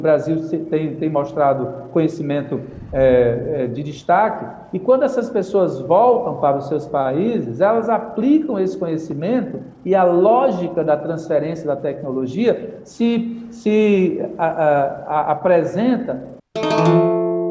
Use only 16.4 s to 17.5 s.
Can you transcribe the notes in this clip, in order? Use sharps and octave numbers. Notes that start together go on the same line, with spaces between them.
A3
D#4
A3
E3
F3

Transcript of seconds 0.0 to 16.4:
Brasil tem, tem mostrado conhecimento é, é, de destaque. E quando essas pessoas voltam para os seus países, elas aplicam esse conhecimento e a lógica da transferência da tecnologia se, se a, a, a, apresenta